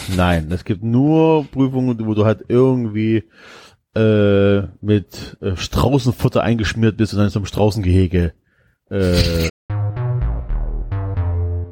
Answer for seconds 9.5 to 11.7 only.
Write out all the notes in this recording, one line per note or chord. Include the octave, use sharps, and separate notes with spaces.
G#2
B2
A1
D#1
G2
F2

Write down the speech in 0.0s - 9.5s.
Nein, es gibt nur Prüfungen, wo du halt irgendwie äh, mit äh, Straußenfutter eingeschmiert bist und dann in so einem Straußengehege äh,